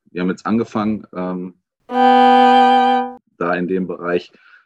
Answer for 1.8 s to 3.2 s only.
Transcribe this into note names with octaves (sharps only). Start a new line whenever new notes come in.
B3 G5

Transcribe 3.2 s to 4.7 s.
da in dem Bereich